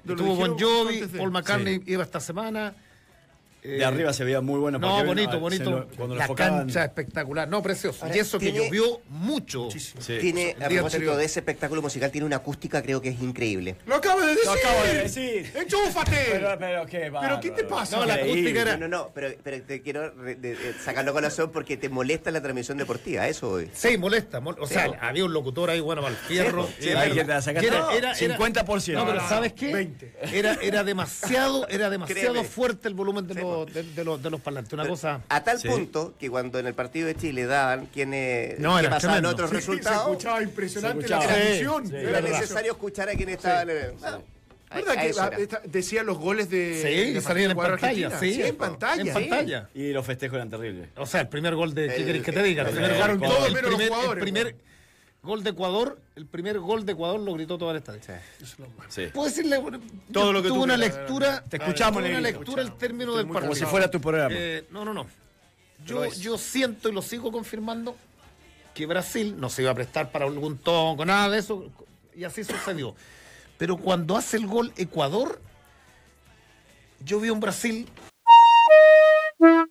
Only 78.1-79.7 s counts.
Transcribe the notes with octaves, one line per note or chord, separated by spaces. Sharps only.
A#5
D#5
E4